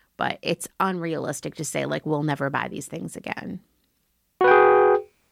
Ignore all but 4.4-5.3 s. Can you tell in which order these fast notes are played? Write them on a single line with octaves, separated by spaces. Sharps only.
F#4 B4 G5 G#4